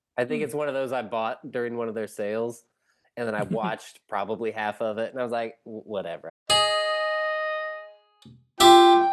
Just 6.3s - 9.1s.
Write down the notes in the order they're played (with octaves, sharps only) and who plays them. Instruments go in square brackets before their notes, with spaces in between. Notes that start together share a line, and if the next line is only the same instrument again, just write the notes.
[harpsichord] G#4 [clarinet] D#5
[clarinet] F4 [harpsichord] G4 E5 [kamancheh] G5